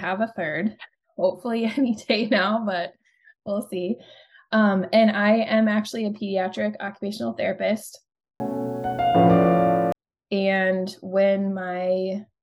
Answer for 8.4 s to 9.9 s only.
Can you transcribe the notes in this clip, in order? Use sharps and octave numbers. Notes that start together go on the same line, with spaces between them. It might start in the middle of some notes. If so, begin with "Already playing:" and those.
Already playing: B2 A3 C#4 F#5 G#5
F#5
F5
A2 F3 A3 C#4 B4
D5
F5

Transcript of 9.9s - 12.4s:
And when my